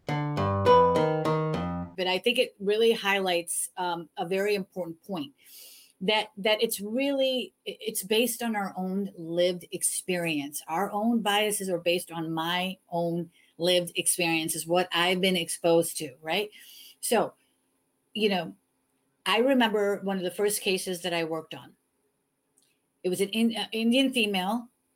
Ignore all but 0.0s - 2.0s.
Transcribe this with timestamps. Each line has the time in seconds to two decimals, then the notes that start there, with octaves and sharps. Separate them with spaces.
0.09 D3
0.37 G2
0.66 F2 B4
0.96 D#3
1.25 D#3
1.54 F2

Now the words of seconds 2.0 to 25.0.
But I think it really highlights um, a very important point that that it's really it's based on our own lived experience. Our own biases are based on my own lived experiences, what I've been exposed to. Right. So, you know, I remember one of the first cases that I worked on it was an in, uh, Indian female.